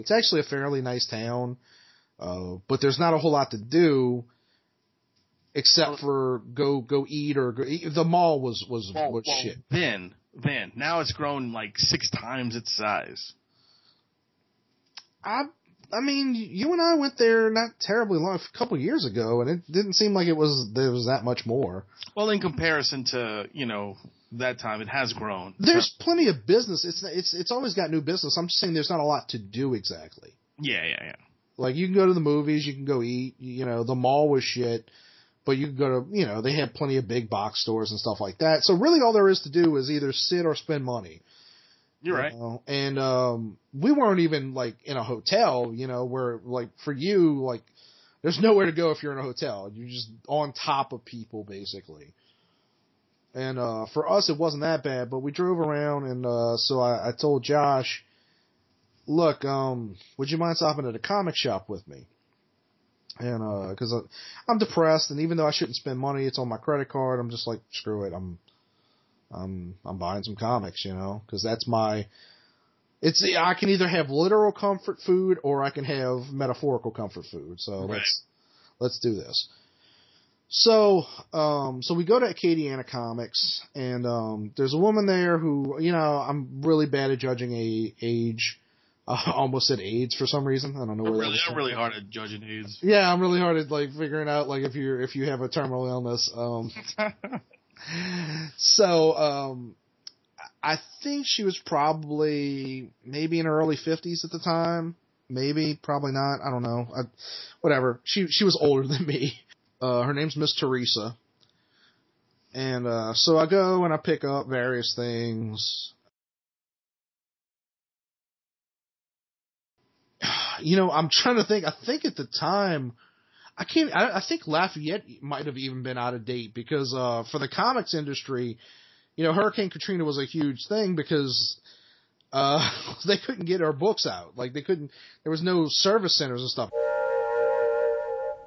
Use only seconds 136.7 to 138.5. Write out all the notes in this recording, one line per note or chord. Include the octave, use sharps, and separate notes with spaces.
A#4 C5 D5 G#5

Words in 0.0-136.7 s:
It's actually a fairly nice town, uh, but there's not a whole lot to do except for go go eat or go eat. the mall was was Well, was well, shit. then, then now it's grown like six times its size. I I mean, you and I went there not terribly long, a couple years ago, and it didn't seem like it was there was that much more. Well, in comparison to you know that time, it has grown. There's plenty of business. It's it's it's always got new business. I'm just saying there's not a lot to do exactly. yeah, yeah, yeah. Like you can go to the movies, you can go eat. You know, the mall was shit, but you can go to you know they have plenty of big box stores and stuff like that. So really, all there is to do is either sit or spend money. You're you right. know? And um we weren't even like in a hotel, you know, where like for you, like there's nowhere to go if you're in a hotel. You're just on top of people basically. And uh for us it wasn't that bad, but we drove around and uh so I, I told Josh, look, um, would you mind stopping at a comic shop with me? And uh, cause I, I'm depressed and even though I shouldn't spend money, it's on my credit card. I'm just like, screw it. I'm, I'm, I'm buying some comics, you know, cause that's my, it's, I can either have literal comfort food or I can have metaphorical comfort food. So Right. let's, let's do this. So, um, so we go to Acadiana Comics and, um, there's a woman there who, you know, I'm really bad at judging a age. I almost said AIDS for some reason. I don't know where I'm really, I'm really hard at judging AIDS. Yeah, I'm really hard at like figuring out like if you're if you have a terminal illness. Um, so um, I think she was probably maybe in her early fifties at the time. Maybe, probably not. I don't know. I, whatever. She she was older than me. Uh, her name's Miss Teresa. And uh, so I go and I pick up various things. You know, I'm trying to think. I think at the time, I can't. I, I think Lafayette might have even been out of date because uh, for the comics industry, you know, Hurricane Katrina was a huge thing because uh, they couldn't get our books out. Like they couldn't. There was no service centers and stuff.